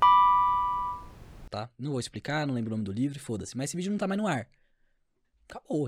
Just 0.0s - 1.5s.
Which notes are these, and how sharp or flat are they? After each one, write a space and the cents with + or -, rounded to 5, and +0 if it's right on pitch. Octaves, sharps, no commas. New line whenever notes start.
B5 +0 D6 +0